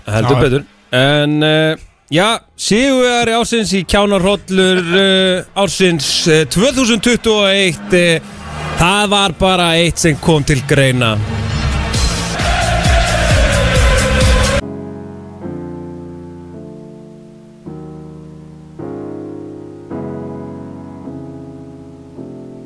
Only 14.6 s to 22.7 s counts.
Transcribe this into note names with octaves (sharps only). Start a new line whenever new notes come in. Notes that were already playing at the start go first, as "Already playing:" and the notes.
Already playing: F#2 C#3 E3 G#3
F2 D3 F3
D3 F3 A3
D#2 D#3 F#3
G#2 D#3 G#3 C#4 F4
F#2 C#3 E3 G#3 B3
F2 C#3 E3
C3 F3 A3 D4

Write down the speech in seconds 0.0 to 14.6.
Heldur Já. betur. En uh, já, Sigurvegari ársins í kjánarhóllur uh, ársins uh, 2021 uh, Það var bara eitt sem kom til greina